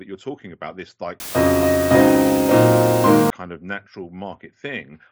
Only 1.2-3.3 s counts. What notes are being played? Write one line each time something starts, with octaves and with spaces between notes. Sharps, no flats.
F2 C#3 F#3 D#5
D#5
C#2 C#3 F#3 C4 D#4 D#5
A#2 F#3 C4 D#4
G#2 D#3 A#3 C6